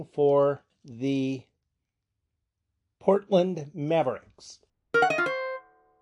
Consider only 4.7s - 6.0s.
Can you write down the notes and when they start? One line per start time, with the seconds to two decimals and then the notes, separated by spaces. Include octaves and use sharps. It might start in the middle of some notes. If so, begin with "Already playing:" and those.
4.94 A#4
5.02 F#5
5.10 D#5
5.18 F4
5.26 C5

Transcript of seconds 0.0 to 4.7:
for the Portland Mavericks.